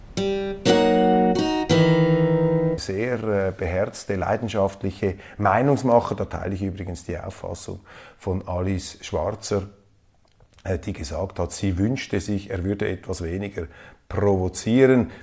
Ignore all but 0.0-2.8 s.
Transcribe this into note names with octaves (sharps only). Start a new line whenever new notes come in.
G3
F#3 A#3 D#4 E4 F#4 F#5
D#4 F#4
D#3 E3 D#4